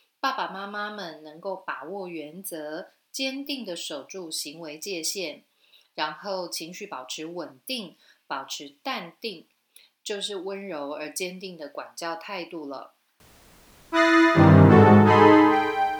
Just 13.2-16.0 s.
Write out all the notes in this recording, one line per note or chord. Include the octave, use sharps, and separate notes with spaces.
E4 D#6 F#6 A6 A#6 C7
G2 C3 D#3 E3 G3
G#2 G#3 F#4 A4
D#4 G#4 A4 B5 C6
G5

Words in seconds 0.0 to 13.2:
爸爸妈妈们能够把握原则，坚定的守住行为界限，然后情绪保持稳定，保持淡定，就是温柔而坚定的管教态度了。